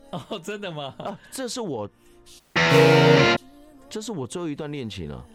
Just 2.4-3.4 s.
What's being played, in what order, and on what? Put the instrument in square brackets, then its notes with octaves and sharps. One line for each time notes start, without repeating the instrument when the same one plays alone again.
[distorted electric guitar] E2
[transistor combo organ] C#3 [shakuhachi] A#4
[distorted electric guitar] D#2 F4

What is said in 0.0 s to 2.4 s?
哦，真的吗？啊，这是我，